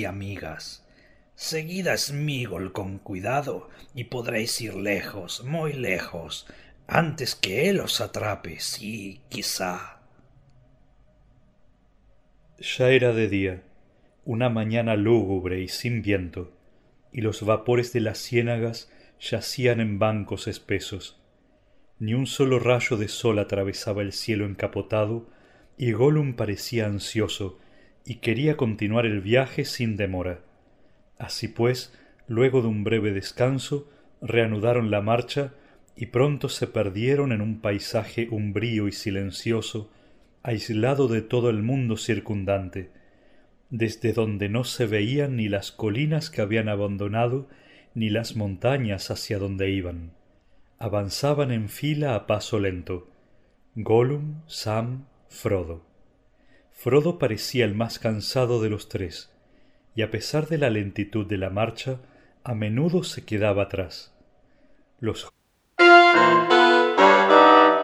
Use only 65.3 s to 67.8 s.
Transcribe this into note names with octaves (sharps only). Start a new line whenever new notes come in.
F4 F5
A#2 E3 C5
B3 F4 A4 B4
G2 G3 C#5
G2 D#4 B4 D5 E5 F#5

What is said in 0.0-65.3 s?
y amigas. Seguid a Smigol con cuidado y podréis ir lejos, muy lejos, antes que él os atrape, sí, quizá. Ya era de día, una mañana lúgubre y sin viento, y los vapores de las ciénagas yacían en bancos espesos. Ni un solo rayo de sol atravesaba el cielo encapotado, y Gollum parecía ansioso y quería continuar el viaje sin demora. Así pues, luego de un breve descanso, reanudaron la marcha y pronto se perdieron en un paisaje umbrío y silencioso, aislado de todo el mundo circundante, desde donde no se veían ni las colinas que habían abandonado, ni las montañas hacia donde iban. Avanzaban en fila a paso lento. Gollum, Sam, Frodo. Frodo parecía el más cansado de los tres y a pesar de la lentitud de la marcha, a menudo se quedaba atrás. Los